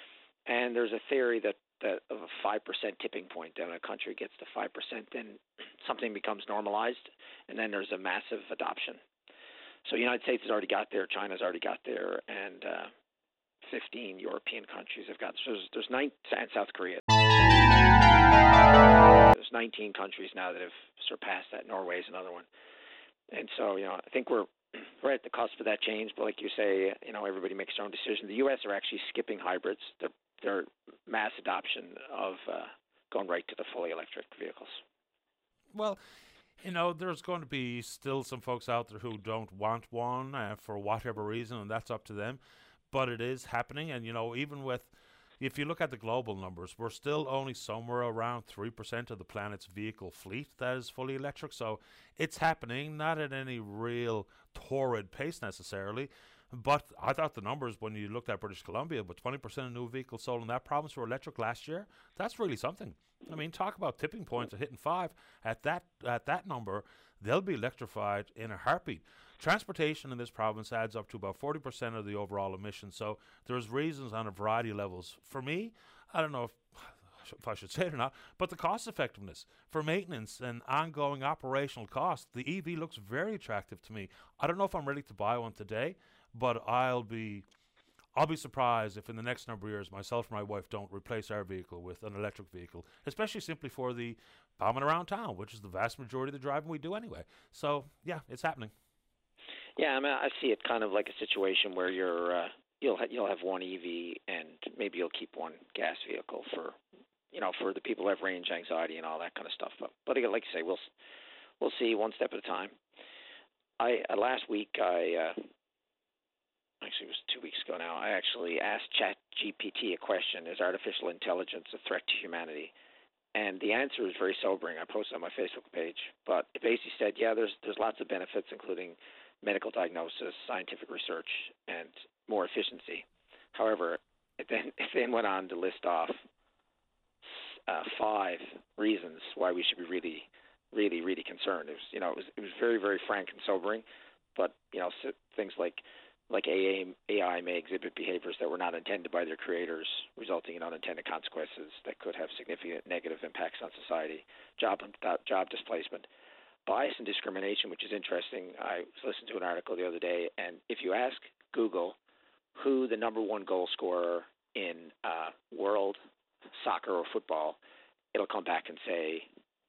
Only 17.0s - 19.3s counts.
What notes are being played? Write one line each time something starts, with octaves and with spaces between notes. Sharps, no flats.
A2 A5 B5
G#5 A#5
B1
G5 A5
B1 F#5 G#5
B1 F5 G5
A3 D#5 F5
D5 E5
A2
A4 B4